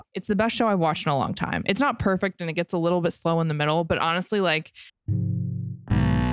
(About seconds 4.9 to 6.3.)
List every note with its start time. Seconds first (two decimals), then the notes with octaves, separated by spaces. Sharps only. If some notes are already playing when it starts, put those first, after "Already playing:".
5.08 G#2 C3 F3
5.90 B1 G#2 D#3